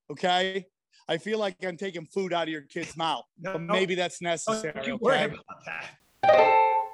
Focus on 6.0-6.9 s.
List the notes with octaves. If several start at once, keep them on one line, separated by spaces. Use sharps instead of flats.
A4 C5 D#5 G5